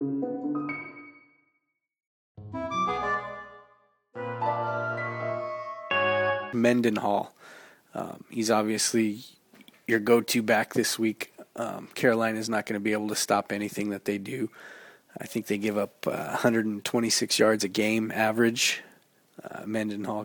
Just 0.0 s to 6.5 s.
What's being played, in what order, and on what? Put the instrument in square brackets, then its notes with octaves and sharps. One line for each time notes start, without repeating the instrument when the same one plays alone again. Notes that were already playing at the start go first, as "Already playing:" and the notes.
[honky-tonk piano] C#3
B3
D3
D#6
C#7
[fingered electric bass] G#2
[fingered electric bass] E2 C4 [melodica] E4
[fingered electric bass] B2 F#3 [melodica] D6
[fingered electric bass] B1 [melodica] B3 G#4
[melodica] G#3 D5
[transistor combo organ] A#2 [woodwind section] C4 B4
[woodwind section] F4 E5 B5 [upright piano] D5 A5
[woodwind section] G2 E5 F6
[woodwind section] D#5 C#6 [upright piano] B6
[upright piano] E5
[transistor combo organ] G#2 F#4 G#5 [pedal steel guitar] C#5